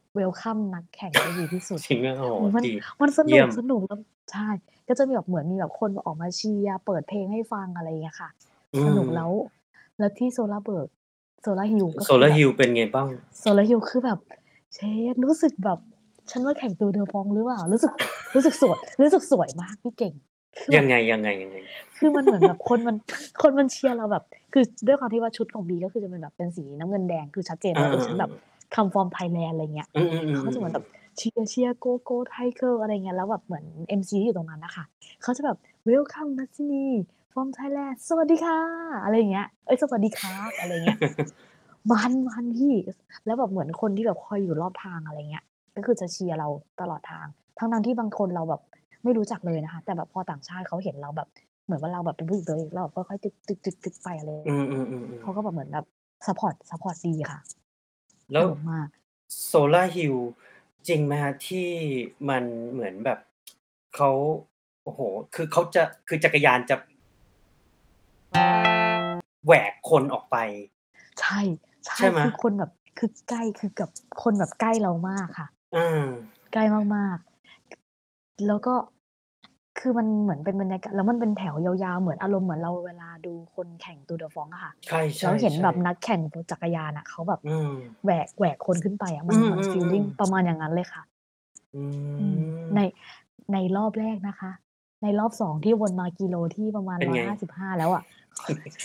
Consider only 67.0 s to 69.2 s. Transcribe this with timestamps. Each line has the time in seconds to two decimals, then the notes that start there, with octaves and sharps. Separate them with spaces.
68.34 F3 F#3 G5
68.52 A3
68.65 E5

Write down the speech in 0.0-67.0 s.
เวลคัมนักแข่งได้ดีที่สุดจริงอะโอ้โฮโอ้โฮมันดีมันสเยี่นุยกมสนุกแล้วใช่ก็จะมีแบบเหมือนมีแบบคนออกมาเชียร์เปิดเพลงให้ฟังอะไรอย่างเงี้ยค่ะอืสนุกมแล้ว แล้วที่ Solarberg Solar Hill ก็คือ Solar แบบ Hill เป็นไงบ้าง? Solar Hill คือแบบ เชฟรู้สึกแบบ ฉันมาแข่ง Tour de France หรือเปล่า? รู้สึกรู้สึกสวยรู้สึกสวยมากพี่เก่งคือแบยับงไงยังไงยังไง?คือมันเหมือนแบบคนมันคนมันเชียร์เราแบบ คือด้วยความที่ว่าชุดของบีก็คือจะเป็นแบบเป็นสีน้ำเงินแดงคือชัดเจนอาว่าเออฉันแบบๆ come from Thailand อะไรเงี้ยอื เขาก็จะเหมือนอแบๆบๆๆเชียร์เชียร์ Go Go Tiger อะไรเงี้ยแล้วแบบเหมือน MC ที่อยู่ตรงนั้นน่ะค่ะ เขาจะแบบ Welcome Natsinee from Thailand สวัสดีค่ะ อะไรอย่างเงี้ย เอ๊ยสวัสดีครับอะไรเงี้ยมันมันพี่แล้วแบบเหมือนคนที่แบบคอยอยู่รอบทางอะไรเงี้ย ก็คือจะเชียร์เราตลอดทางทั้งๆที่บางคนเราแบบไม่รู้จักเลยนะคะ แต่แบบพอต่างชาติเขาเห็นเราแบบเหมือนว่าเราแบบเป็นผู้หญิงตัวเล็กแล้วแบบค่อยๆตึกๆๆๆไปอะไรอืมเขาๆๆๆก็แบบเหมือนแบบ support support ดีค่ะ แล้วโหดมาก Solar Hill จริงไหมครับที่มันเหมือนแบบเขาโอ้โฮคือเขาจะคือจักรยานจะ